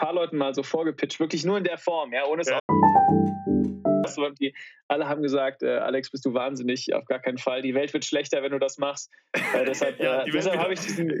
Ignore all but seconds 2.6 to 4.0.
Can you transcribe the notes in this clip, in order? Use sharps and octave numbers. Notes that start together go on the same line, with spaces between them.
G2 E3 A3 B5
A5
G5
G2 E3 A3 G5
E2 D3 G3
D3 G3 E5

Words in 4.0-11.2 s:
auszuwirken. Die alle haben gesagt, äh, Alex, bist du wahnsinnig, auf gar keinen Fall. Die Welt wird schlechter, wenn du das machst. Äh, deshalb ja, äh, deshalb habe ich diesen.